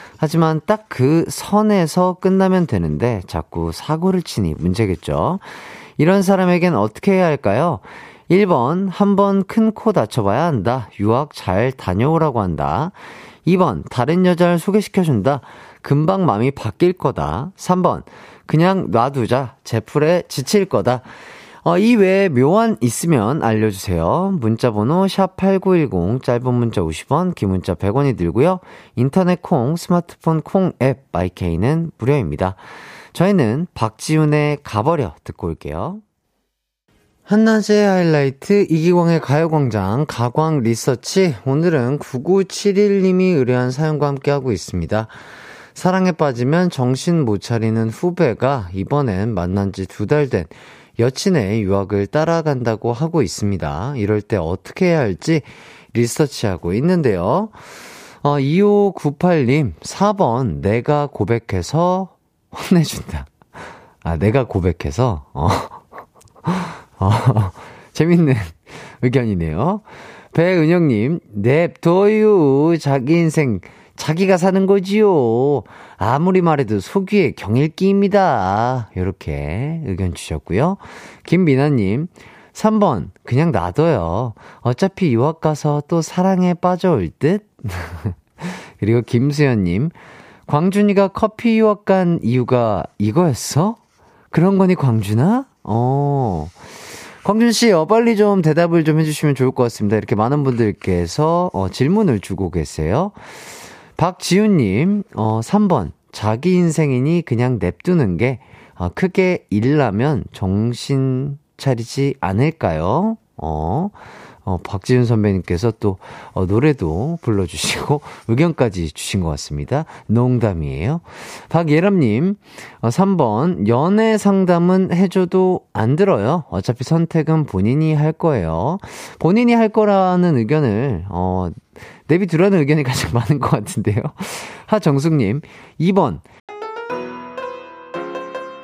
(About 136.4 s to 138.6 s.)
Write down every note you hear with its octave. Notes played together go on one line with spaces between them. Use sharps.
G#4
A4
A#4
E2 B2 F#3 B4
C5
B4
C#2 C#3 F3 C5
C5
C5